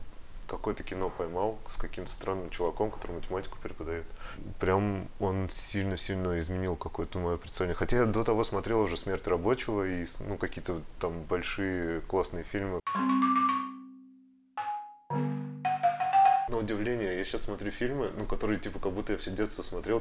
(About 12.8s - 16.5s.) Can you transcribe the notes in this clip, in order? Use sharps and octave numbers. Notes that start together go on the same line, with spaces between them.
C#6
G3 C4 C6
C#6
D6
D6
C#6
G#5
D3 G3 B3
F#5
F5
F#5
G5
F#5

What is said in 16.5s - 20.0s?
На удивление, я сейчас смотрю фильмы, ну, которые типа как будто я все детство смотрел,